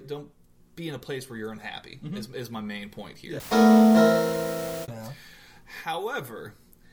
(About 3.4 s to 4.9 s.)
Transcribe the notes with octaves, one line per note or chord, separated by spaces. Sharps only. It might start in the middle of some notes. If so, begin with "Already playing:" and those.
A3 B3 D4 E4 A#4 B4
E3 C4 A#4 E5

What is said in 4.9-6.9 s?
Yeah. However,